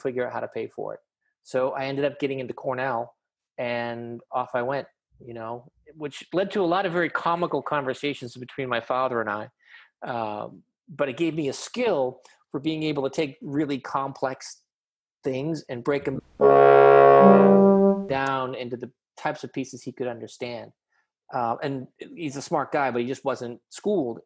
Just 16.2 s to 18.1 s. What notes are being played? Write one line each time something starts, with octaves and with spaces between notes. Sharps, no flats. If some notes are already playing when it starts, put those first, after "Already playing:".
C#2 C#3
G3